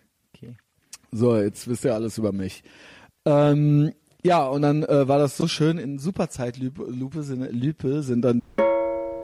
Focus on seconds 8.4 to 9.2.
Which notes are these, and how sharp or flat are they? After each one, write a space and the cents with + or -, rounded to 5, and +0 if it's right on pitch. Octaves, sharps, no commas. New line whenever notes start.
E4 +35 A#4 -5 C#5 +0